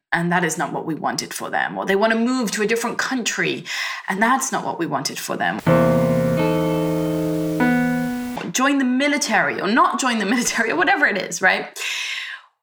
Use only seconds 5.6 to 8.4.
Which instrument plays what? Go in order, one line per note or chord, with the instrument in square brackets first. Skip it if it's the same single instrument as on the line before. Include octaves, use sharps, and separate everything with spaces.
[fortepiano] E2 [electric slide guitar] C3 A#3 [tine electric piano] E3 C5
[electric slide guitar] D#4 A4
[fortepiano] B3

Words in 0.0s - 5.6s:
And that is not what we wanted for them. Or they want to move to a different country. And that's not what we wanted for them.